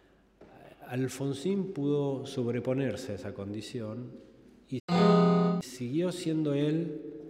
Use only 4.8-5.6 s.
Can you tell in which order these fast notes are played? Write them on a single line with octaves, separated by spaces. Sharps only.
F3 B3 C3 G#3